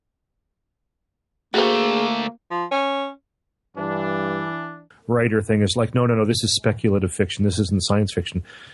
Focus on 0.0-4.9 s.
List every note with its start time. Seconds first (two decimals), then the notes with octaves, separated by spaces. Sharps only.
1.54 D2 A3 A#3 F#4 G#4 C5
2.51 F3
2.71 C#4
3.77 G2 E3 D4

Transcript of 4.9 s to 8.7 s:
writer thing. Is like, no, no, no, this is speculative fiction. This isn't science fiction.